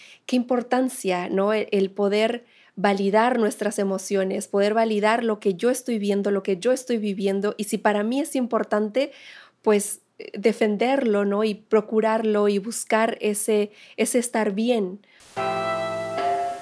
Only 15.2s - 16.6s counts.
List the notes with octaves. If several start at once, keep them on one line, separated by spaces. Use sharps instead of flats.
A2 F3 G4 E5
G4 C#5 F5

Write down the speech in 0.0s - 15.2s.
qué importancia, ¿no? el poder validar nuestras emociones, poder validar lo que yo estoy viendo, lo que yo estoy viviendo y si para mí es importante, pues eh, defenderlo, ¿no? Y procurarlo y buscar ese, ese estar bien